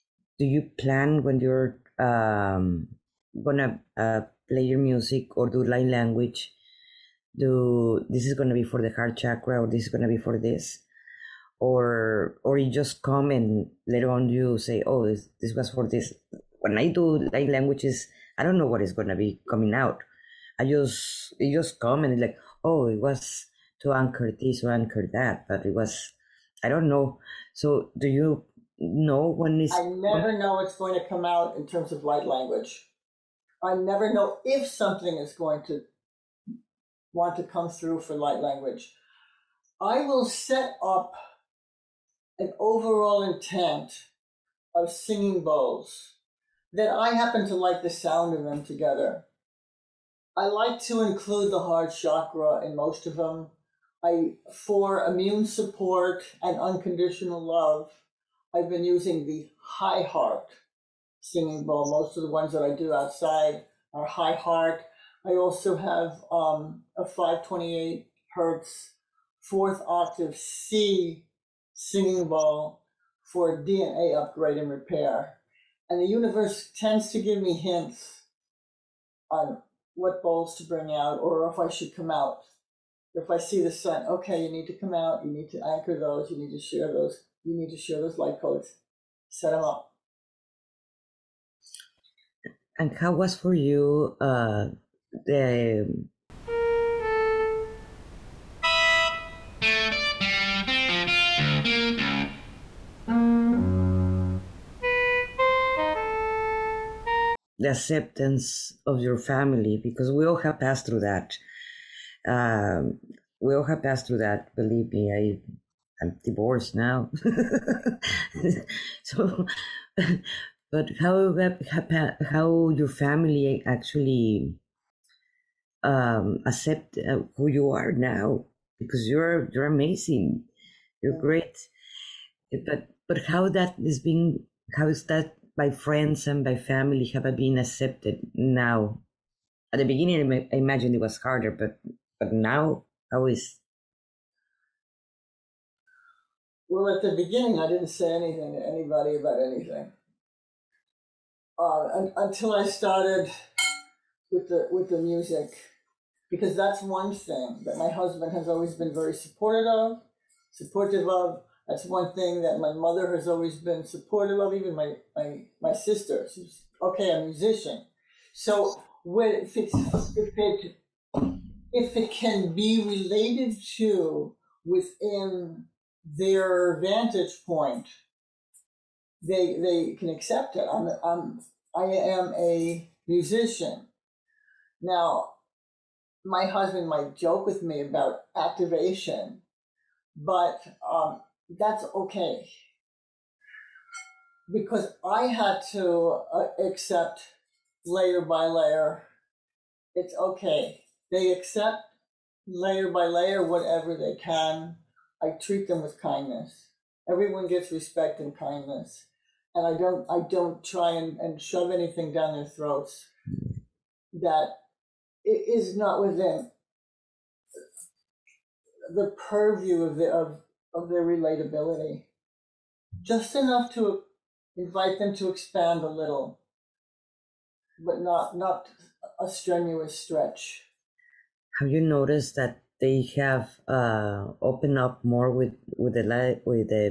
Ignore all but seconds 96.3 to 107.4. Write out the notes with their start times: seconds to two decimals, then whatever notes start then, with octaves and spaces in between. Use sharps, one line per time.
96.47 A#4
97.01 A4
98.63 E5 B5 D#6
99.62 A3
99.92 D5
100.21 G3
100.68 C4
100.89 F3
101.08 F4
101.39 D2
101.65 A#3
101.98 C#2
103.08 A#3
103.56 F#2
104.83 B4
105.39 C5
105.77 D#4
105.95 A4
107.06 A#4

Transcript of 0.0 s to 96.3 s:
Do you plan when you're um, gonna uh, play your music or do light language? Do this is gonna be for the heart chakra or this is gonna be for this? Or or you just come and later on you say oh this, this was for this. When i do light languages i don't know what is gonna be coming out. I just it just come and it's like oh it was to anchor this or anchor that but it was i don't know so do you know when. I never know what's going to come out in terms of light language. I never know if something is going to want to come through for light language. I will set up an overall intent of singing bowls that I happen to like the sound of them together. I like to include the heart chakra in most of them. I, for immune support and unconditional love, I've been using the high heart singing bowl. Most of the ones that I do outside are high heart. I also have um, a 528 hertz fourth octave C singing bowl for DNA upgrade and repair. And the universe tends to give me hints on what bowls to bring out or if I should come out. If I see the sun, okay, you need to come out, you need to anchor those, you need to share those you need to share those light codes, set them up. And how was for you uh, the